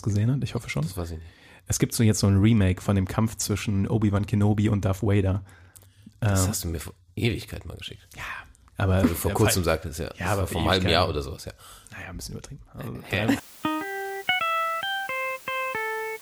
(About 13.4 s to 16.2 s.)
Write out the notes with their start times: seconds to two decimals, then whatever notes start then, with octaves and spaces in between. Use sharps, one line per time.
13.65 D#4
13.81 G4
14.29 F#5
14.41 E5
14.83 G5
15.09 C5
15.48 C5
15.75 A4